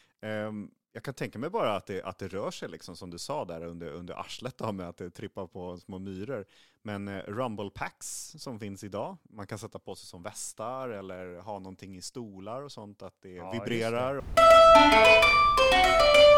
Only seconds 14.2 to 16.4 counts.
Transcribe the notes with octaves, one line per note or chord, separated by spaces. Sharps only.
E5
E5
D4
A3
B4
D6
C5
F#4
E5
D5
D5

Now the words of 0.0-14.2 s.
ehm, jag kan tänka mig bara att det, att det rör sig, liksom, som du sa där under, under arslet, då, med att det trippar på små myror. Men eh, rumble packs som finns idag, man kan sätta på sig som västar eller ha någonting i stolar och sånt, att det Ja, vibrerar det.